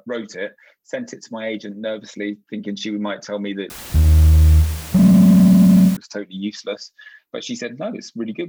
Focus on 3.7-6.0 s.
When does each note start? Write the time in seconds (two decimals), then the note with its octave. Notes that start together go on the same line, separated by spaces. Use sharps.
3.94 D#2
4.94 F#3 G#3 A3 C4